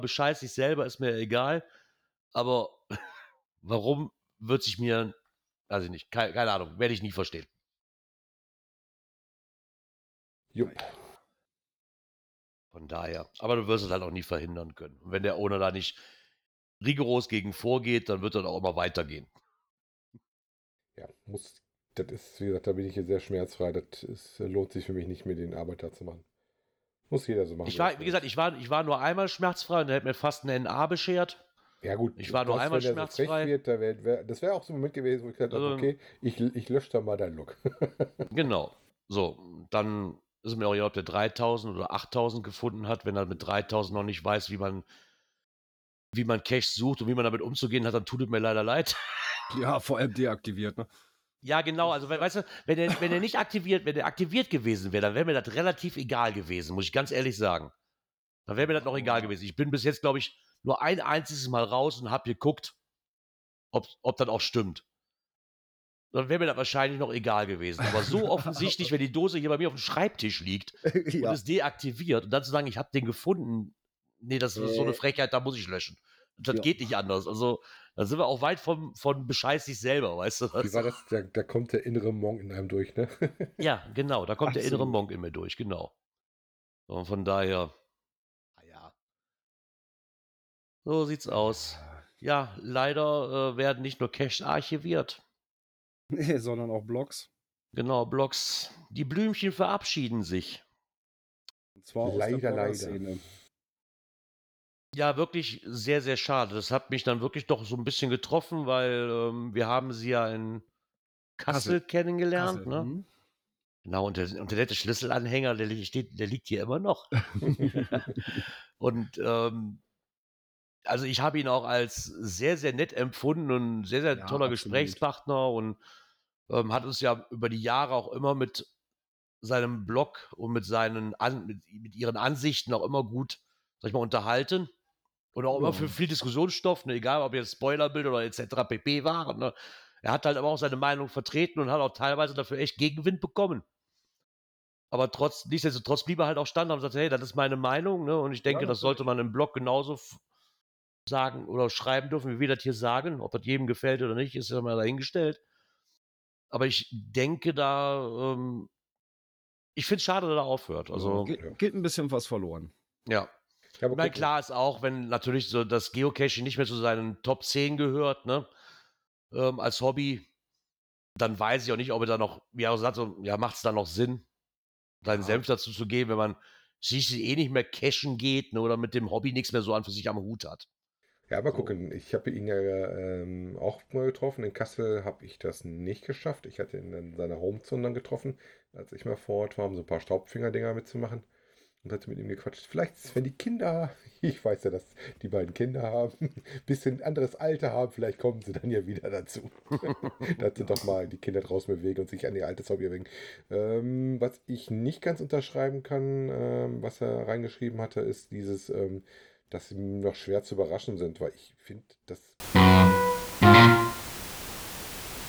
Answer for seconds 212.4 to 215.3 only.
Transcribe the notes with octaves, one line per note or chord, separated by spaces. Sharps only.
F#2 B4
G#2 F4
A#2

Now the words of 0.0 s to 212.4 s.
bescheiß dich selber, ist mir egal. Aber warum wird sich mir, weiß ich nicht, keine, keine Ahnung, werde ich nie verstehen. Jupp. Von daher. Aber du wirst es halt auch nie verhindern können. Und wenn der Owner da nicht rigoros gegen vorgeht, dann wird er auch immer weitergehen. Ja, muss, das ist, wie gesagt, da bin ich hier sehr schmerzfrei. Das ist, lohnt sich für mich nicht mehr, den Arbeiter zu machen. Muss jeder so machen. Ich war, wie gesagt, ich war, ich war nur einmal schmerzfrei und der hat mir fast eine NA beschert. ja gut, ich war nur das, einmal wenn der so schmerzfrei. Wird, da wär, wär, das wäre auch so ein Moment gewesen, wo ich gesagt habe, Also- okay, ich, ich lösche da mal deinen Look. Genau. So, dann ist mir auch egal, ob der 3000 oder 8000 gefunden hat. Wenn er mit 3000 noch nicht weiß, wie man, wie man Cash sucht und wie man damit umzugehen hat, dann tut es mir leider leid. Ja, vor allem deaktiviert, ne? Ja, genau. Also, we- weißt du, wenn er, wenn er nicht aktiviert, wenn er aktiviert gewesen wäre, dann wäre mir das relativ egal gewesen, muss ich ganz ehrlich sagen. Dann wäre mir das noch egal gewesen. Ich bin bis jetzt, glaube ich, nur ein einziges Mal raus und habe geguckt, ob, ob das auch stimmt. Dann wäre mir das wahrscheinlich noch egal gewesen. Aber so offensichtlich, wenn die Dose hier bei mir auf dem Schreibtisch liegt und ja. ist deaktiviert und dann zu sagen, ich habe den gefunden, nee, das ist so eine. Frechheit, da muss ich löschen. Das Ja. geht nicht anders. Also, da sind wir auch weit vom, von bescheiß dich selber, weißt du? Wie war das? Da, da kommt der innere Monk in einem durch, ne? Ja, genau, da kommt der Absolut. innere Monk in mir durch, genau. Und von daher, naja. So sieht's aus. Ja, leider äh, werden nicht nur Caches archiviert. Nee, sondern auch Blogs. Genau, Blogs. Die Blümchen verabschieden sich. Und zwar Leider, der leider. Ja, wirklich sehr, sehr schade. Das hat mich dann wirklich doch so ein bisschen getroffen, weil ähm, wir haben sie ja in Kassel, Kassel. kennengelernt. Kassel, Ne? hm? Genau, und der, und der nette Schlüsselanhänger, der, steht, der liegt hier immer noch. und ähm, also ich habe ihn auch als sehr, sehr nett empfunden und sehr, sehr Ja, toller absolut. Gesprächspartner und ähm, hat uns ja über die Jahre auch immer mit seinem Blog und mit seinen An mit, mit ihren Ansichten auch immer gut, sag ich mal, unterhalten. Und auch immer Ja. für viel Diskussionsstoff, ne, egal ob jetzt Spoilerbild oder etc. pp waren. Ne. Er hat halt aber auch seine Meinung vertreten und hat auch teilweise dafür echt Gegenwind bekommen. Aber trotz, nichtsdestotrotz blieb er halt auch stand und sagte, hey, das ist meine Meinung, ne? Und ich denke, Ja, das sollte man im Blog genauso sagen oder schreiben dürfen, wie wir das hier sagen. Ob das jedem gefällt oder nicht, ist ja mal dahingestellt. Aber ich denke da, ähm, ich finde es schade, dass er aufhört. Also, Ge ja. geht ein bisschen was verloren. ja. Ja, aber Ich meine, guck, klar ist auch, wenn natürlich so das Geocaching nicht mehr zu seinen Top 10 gehört, ne, ähm, als Hobby, dann weiß ich auch nicht, ob er da noch, wie er auch sagt, so, ja, macht es da noch Sinn, seinen Ja. Senf dazu zu geben, wenn man sich eh nicht mehr cashen geht, ne, oder mit dem Hobby nichts mehr so an für sich am Hut hat. Ja, aber So. gucken, ich habe ihn ja ähm, auch mal getroffen. In Kassel habe ich das nicht geschafft. Ich hatte ihn in seiner Homezone dann getroffen, als ich mal vor Ort war, um so ein paar Staubfinger-Dinger mitzumachen. Und hatte mit ihm gequatscht. Vielleicht, wenn die Kinder, ich weiß ja, dass die beiden Kinder haben, ein bisschen anderes Alter haben, vielleicht kommen sie dann ja wieder dazu. dass sie doch mal die Kinder draußen bewegen und sich an ihr altes Hobby erwägen. Ähm, was ich nicht ganz unterschreiben kann, ähm, was er reingeschrieben hatte, ist dieses, ähm, dass sie noch schwer zu überraschen sind, weil ich finde, das